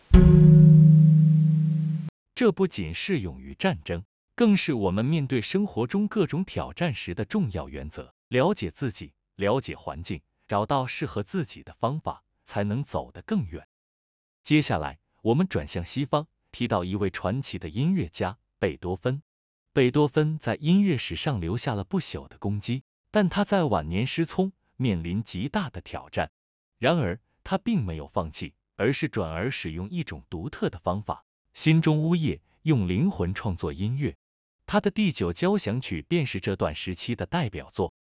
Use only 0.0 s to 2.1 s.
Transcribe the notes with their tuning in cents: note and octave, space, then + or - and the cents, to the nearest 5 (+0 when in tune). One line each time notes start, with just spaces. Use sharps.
D#3 +0 F#3 -25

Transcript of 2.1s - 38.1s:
这不仅适用于战争，更是我们面对生活中各种挑战时的重要原则。了解自己，了解环境，找到适合自己的方法。才能走得更远。接下来，我们转向西方，提到一位传奇的音乐家贝多芬。贝多芬在音乐史上留下了不朽的功绩，但他在晚年失聪，面临极大的挑战。然而，他并没有放弃，而是转而使用一种独特的方法——心中呜咽，用灵魂创作音乐。他的第九交响曲便是这段时期的代表作，